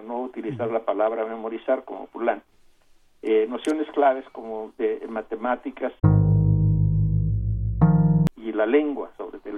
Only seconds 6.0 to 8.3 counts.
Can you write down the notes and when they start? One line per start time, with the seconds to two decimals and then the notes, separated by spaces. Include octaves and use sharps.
6.04 A1 G#2 D#3
7.81 D#3 F3